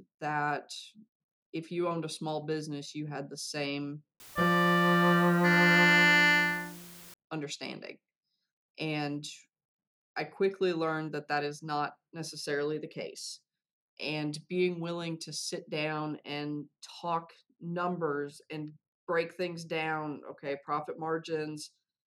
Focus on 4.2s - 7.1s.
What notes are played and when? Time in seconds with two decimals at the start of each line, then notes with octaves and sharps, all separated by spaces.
4.37 F3 D5
5.44 D4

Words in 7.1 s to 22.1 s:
understanding. And I quickly learned that that is not necessarily the case. And being willing to sit down and talk numbers and break things down, okay, profit margins,